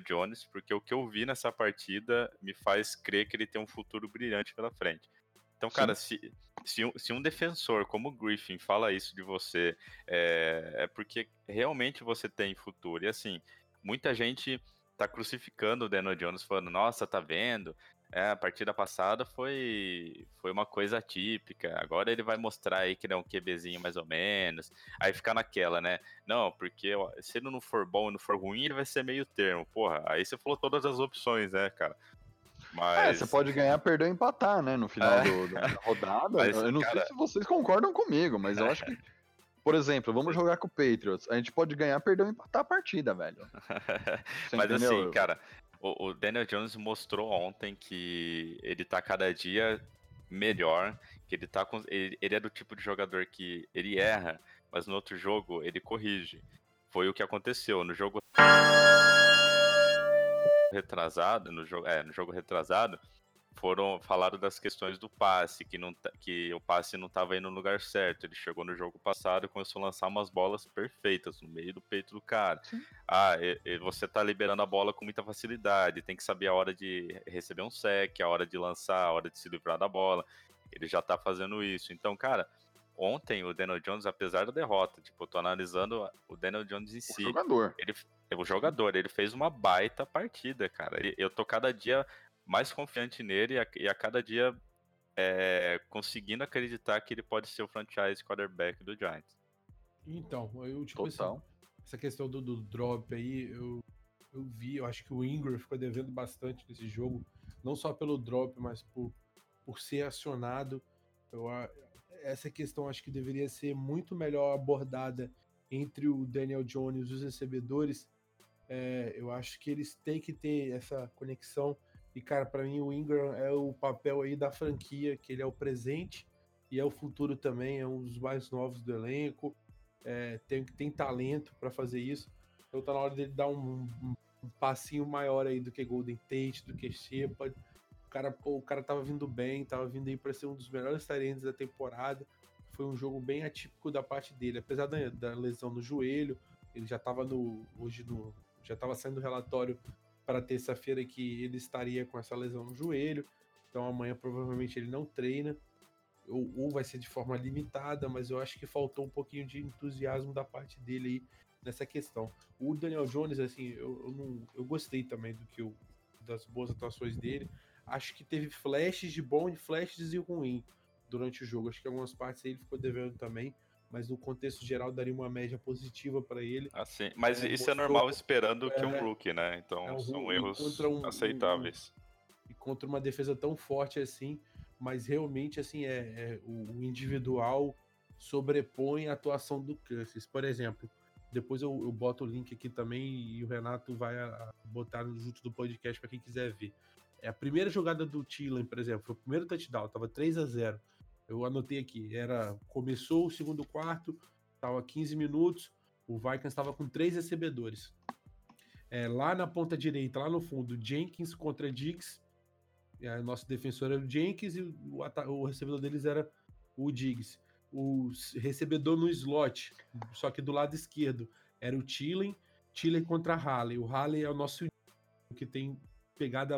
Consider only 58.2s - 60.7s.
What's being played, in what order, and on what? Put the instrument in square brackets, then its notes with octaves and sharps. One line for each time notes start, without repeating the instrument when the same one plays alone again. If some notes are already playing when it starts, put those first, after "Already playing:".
[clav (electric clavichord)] D3 G3 A#3 [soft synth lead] D5 [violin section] F6 G#6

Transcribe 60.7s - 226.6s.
retrasado, no é, no jogo retrasado, foram falaram das questões do passe, que, não, tá- que o passe não estava indo no lugar certo. Ele chegou no jogo passado e começou a lançar umas bolas perfeitas no meio do peito do cara. Ah, e- e você tá liberando a bola com muita facilidade, tem que saber a hora de receber um sec, a hora de lançar, a hora de se livrar da bola. Ele já tá fazendo isso. Então, cara, ontem o Daniel Jones, apesar da derrota, tipo, eu tô analisando o Daniel Jones em O si jogador. ele, o jogador, ele fez uma baita partida, cara. Eu tô cada dia mais confiante nele e a, e a cada dia é, conseguindo acreditar que ele pode ser o franchise quarterback do Giants. Então, eu, tipo assim, essa questão do, do drop aí, eu, eu vi, eu acho que o Ingram ficou devendo bastante nesse jogo, não só pelo drop, mas por, por ser acionado. Eu, a- essa questão acho que deveria ser muito melhor abordada entre o Daniel Jones e os recebedores. É, eu acho que eles têm que ter essa conexão. E, cara, para mim o Ingram é o papel aí da franquia, que ele é o presente e é o futuro também, é um dos mais novos do elenco é, tem, tem talento para fazer isso. Então tá na hora dele dar um, um- um passinho maior aí do que Golden Tate, do que Shepard. O cara, pô, o cara tava vindo bem, tava vindo aí para ser um dos melhores talentos da temporada. Foi um jogo bem atípico da parte dele, apesar da, da lesão no joelho. Ele já tava no hoje no já tava saindo relatório para terça-feira que ele estaria com essa lesão no joelho. Então amanhã provavelmente ele não treina ou, ou vai ser de forma limitada, mas eu acho que faltou um pouquinho de entusiasmo da parte dele aí nessa questão. O Daniel Jones, assim, eu, eu, não, eu gostei também do que eu, das boas atuações dele. Acho que teve flashes de bom e flashes de ruim durante o jogo. Acho que algumas partes aí ele ficou devendo também, mas no contexto geral daria uma média positiva para ele. Assim, mas É, isso é normal esperando que é um é, rookie, né? Então é um são erros um- aceitáveis. e contra uma defesa tão forte assim, mas realmente assim é, é, o, individual sobrepõe a atuação do Cousins. Por exemplo, depois eu, eu boto o link aqui também e o Renato vai a- botar junto do podcast para quem quiser ver. É a primeira jogada do Thielen, por exemplo, foi o primeiro touchdown, tava 3 a 0. Eu anotei aqui, era começou o segundo quarto, tava 15 minutos, o Vikings estava com três recebedores. É, lá na ponta direita, lá no fundo, Jenkins contra Diggs. Aí, nosso defensor era o Jenkins e o, o recebedor deles era o Diggs. O recebedor no slot, só que do lado esquerdo, era o Thielen. Thielen contra Halley. O Halley é o nosso que tem pegado a